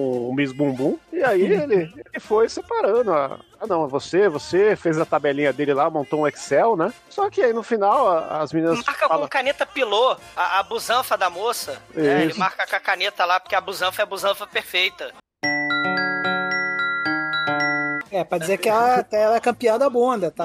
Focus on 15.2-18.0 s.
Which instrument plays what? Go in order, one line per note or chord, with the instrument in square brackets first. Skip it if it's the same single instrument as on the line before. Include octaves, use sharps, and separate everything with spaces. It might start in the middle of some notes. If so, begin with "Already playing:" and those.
[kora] D3 [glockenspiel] B6
[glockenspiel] F6
[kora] F#3
[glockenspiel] G#6
[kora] F#3 [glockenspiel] F6
[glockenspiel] B6
F6
[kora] D#3 [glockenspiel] G#6
[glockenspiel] F6
[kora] D3
[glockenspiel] B6